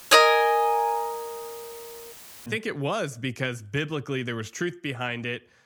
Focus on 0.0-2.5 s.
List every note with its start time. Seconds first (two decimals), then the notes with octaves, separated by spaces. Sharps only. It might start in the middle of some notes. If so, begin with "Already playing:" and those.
0.11 A#4 D#5 G#5